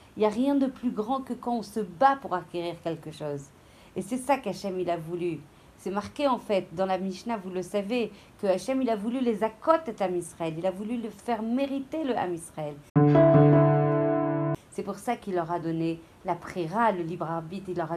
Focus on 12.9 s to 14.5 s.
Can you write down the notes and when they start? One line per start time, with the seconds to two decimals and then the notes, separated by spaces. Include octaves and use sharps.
12.96 D3
13.15 E4
13.34 D3
13.53 E4